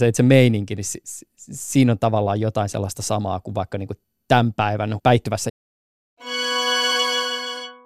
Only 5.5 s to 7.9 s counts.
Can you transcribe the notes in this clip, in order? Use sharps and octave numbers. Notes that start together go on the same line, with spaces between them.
B3 C#6 F#6 G#6